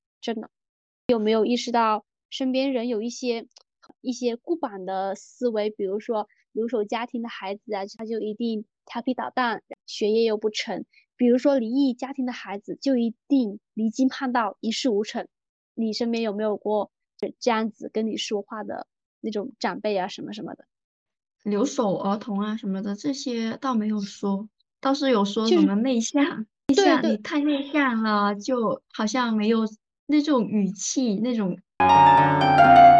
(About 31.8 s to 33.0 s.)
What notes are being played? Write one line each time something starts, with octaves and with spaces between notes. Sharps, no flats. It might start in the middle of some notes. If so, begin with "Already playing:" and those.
Already playing: F#2 G#5
A#5
D3
A5
D3
F2 G5
F5
F2
F#5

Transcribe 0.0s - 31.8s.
真的。有没有意识到身边人有一些？一些固板的思维，比如说留守家庭的孩子啊，他就一定调皮捣蛋，学业又不成；比如说离异家庭的孩子，就一定离经叛道，一事无成。你身边有没有过这样子跟你说话的那种长辈啊，什么什么的？留守儿童啊什么的，这些倒没有说，倒是有说什么内向，内向你太内向了，就好像没有那种语气，那种